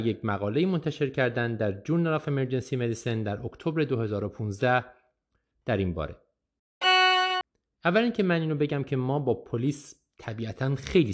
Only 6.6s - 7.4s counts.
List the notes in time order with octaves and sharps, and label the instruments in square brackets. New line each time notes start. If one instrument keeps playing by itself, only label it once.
[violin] F#4 F#6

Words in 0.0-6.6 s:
یک مقاله منتشر کردند در Journal of Emergency Medicine در اکتبر 2015 در این باره.